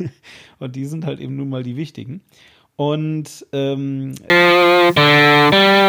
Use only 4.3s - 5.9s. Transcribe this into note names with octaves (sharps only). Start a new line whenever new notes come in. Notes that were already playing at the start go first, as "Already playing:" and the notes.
Already playing: F3
D3
G3